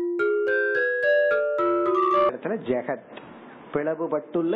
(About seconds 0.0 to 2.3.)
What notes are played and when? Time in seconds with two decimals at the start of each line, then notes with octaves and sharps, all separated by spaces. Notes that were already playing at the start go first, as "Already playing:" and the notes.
Already playing: F4
0.19 G#4 F6
0.47 C5 G6
0.75 B4 G#6
1.03 D5 G#6
1.31 A4 F6
1.58 F4 E6
1.86 F#4 D#6
1.95 D6
2.03 C#6
2.11 D5 D6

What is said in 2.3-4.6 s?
இடத்துல ஜெகத். பிளவுபட்டுள்ள